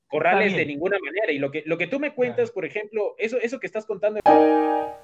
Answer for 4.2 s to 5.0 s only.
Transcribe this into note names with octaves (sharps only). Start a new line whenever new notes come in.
D#4 A#4 D5 G5 G#5